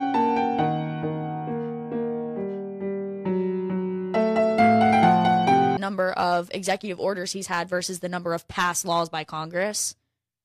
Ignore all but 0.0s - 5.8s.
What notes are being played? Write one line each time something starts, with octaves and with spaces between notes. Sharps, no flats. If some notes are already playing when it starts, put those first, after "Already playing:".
Already playing: C#4 F#5 G5
A#3 A5
G5
D#3 F#5
D#3
A#3
A#3
G3
G3
F#3
F#3
A3 E5
E5
A2 F5
F#5
G5
F3 F#5
F#5
C3 G5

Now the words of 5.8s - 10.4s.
number of executive orders he's had versus the number of passed laws by Congress.